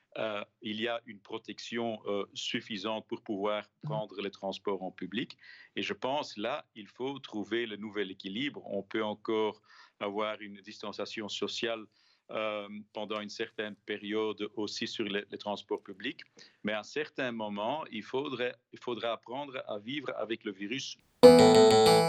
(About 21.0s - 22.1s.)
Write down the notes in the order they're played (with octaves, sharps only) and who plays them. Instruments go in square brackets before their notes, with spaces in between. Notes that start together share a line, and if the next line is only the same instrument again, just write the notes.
[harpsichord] E3 [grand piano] B3
[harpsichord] A2
A2
A2
E3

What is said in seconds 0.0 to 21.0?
euh, il y a une protection euh, suffisante pour pouvoir prendre les transports en public. Et je pense là, il faut trouver le nouvel équilibre. On peut encore avoir une distanciation sociale euh, pendant une certaine période aussi sur les, transports publics. Mais à un certain moment, il, faudrait, il faudra apprendre à vivre avec le virus,